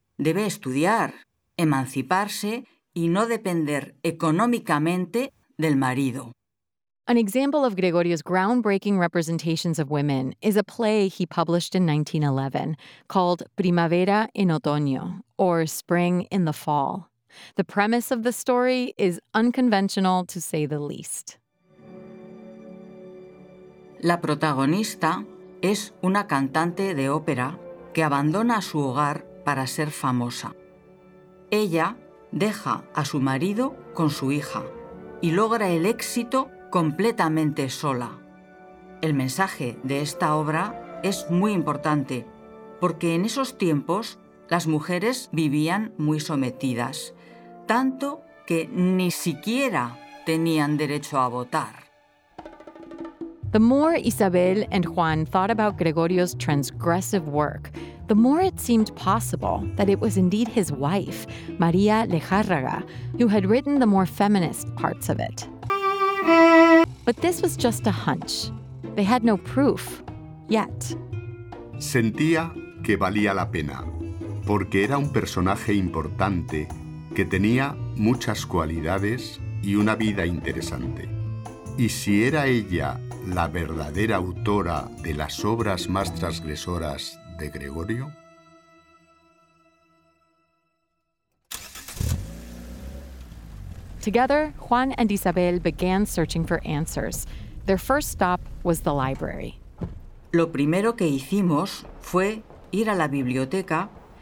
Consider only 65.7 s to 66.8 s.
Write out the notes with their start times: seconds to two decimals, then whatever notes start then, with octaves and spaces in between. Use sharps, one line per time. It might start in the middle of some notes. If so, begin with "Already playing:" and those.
Already playing: G4
66.25 E4